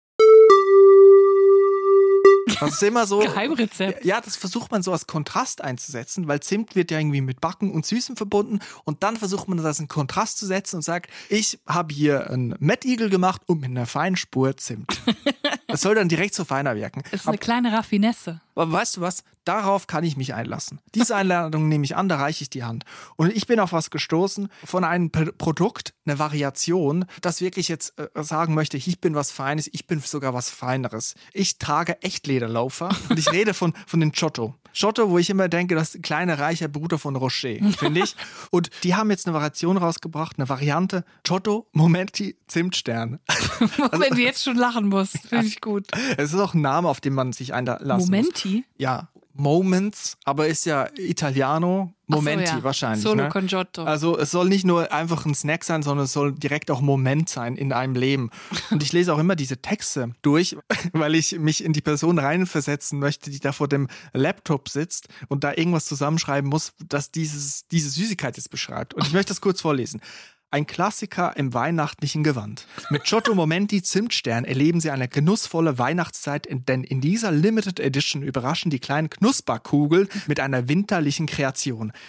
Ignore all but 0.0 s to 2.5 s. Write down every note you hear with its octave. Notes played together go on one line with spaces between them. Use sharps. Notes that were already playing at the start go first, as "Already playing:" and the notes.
A4
G4
G4